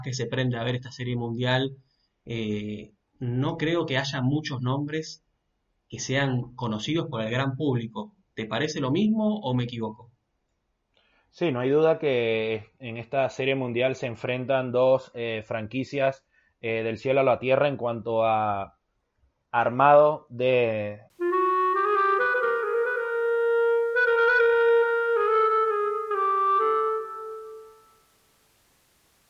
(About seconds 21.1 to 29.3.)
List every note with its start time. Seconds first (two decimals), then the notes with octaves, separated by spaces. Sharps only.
21.20 F4
21.31 F#4
21.75 G4
21.85 G#4
21.96 G4
22.19 B4
22.35 B4
22.42 A#4
22.63 G#4
22.74 A#4
22.85 B4
22.96 A#4
23.95 B4
24.07 A#4
24.17 A#4
24.28 B4
24.39 A#4
24.83 A#4
25.17 G#4
25.27 A4
25.49 A4
25.65 A4
25.71 G#4
26.10 G#4
26.15 G4
26.59 A4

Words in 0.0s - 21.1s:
que se prende a ver esta serie mundial, eh, no creo que haya muchos nombres que sean conocidos por el gran público. ¿Te parece lo mismo o me equivoco? Sí, no hay duda que en esta serie mundial se enfrentan dos eh, franquicias eh, del cielo a la tierra en cuanto a armado de,